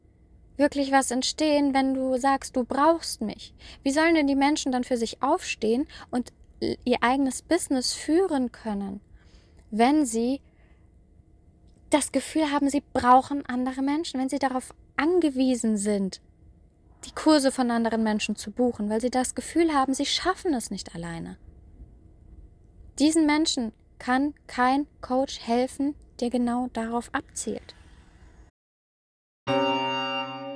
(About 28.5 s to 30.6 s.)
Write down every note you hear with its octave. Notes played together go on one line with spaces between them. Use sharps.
C3 C#4 C#5 G5 A#5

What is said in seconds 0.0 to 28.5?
wirklich was entstehen, wenn du sagst, du brauchst mich? Wie sollen denn die Menschen dann für sich aufstehen und ihr eigenes Business führen können, wenn sie das Gefühl haben, sie brauchen andere Menschen, wenn sie darauf angewiesen sind, die Kurse von anderen Menschen zu buchen, weil sie das Gefühl haben, sie schaffen es nicht alleine. Diesen Menschen kann kein Coach helfen, der genau darauf abzielt.